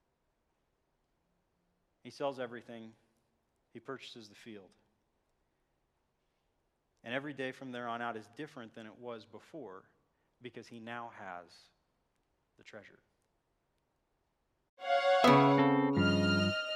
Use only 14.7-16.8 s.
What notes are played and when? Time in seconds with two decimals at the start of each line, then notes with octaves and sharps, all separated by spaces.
14.82 C#5 F5 F#5
15.24 C#3 B3 E5
15.58 C4 A4
15.97 G2 F3 D#5 F6